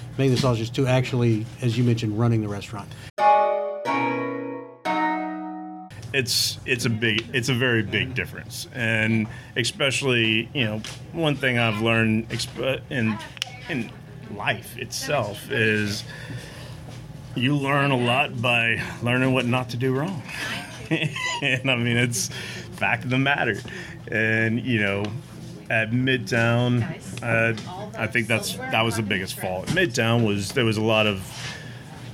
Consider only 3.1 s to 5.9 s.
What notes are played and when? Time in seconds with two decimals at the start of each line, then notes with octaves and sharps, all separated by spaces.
3.18 G#3 F#4 D5 D#5
3.85 B2 C#4 E4 A#4 B4
4.85 F#3 D#4 E5